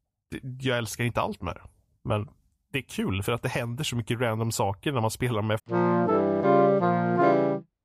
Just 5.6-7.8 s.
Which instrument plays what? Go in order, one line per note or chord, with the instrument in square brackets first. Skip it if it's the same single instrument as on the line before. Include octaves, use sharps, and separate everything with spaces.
[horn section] A#2 F3
G2 E3 G3 A4
C#3 G3 F4
A#2 F3
C#3 E3 G3 F4